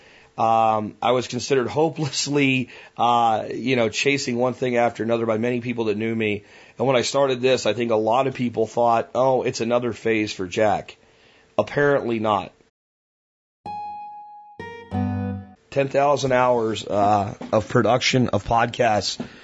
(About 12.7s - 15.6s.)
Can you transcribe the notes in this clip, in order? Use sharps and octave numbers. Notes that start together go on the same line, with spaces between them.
G#5
A#4
G2 B3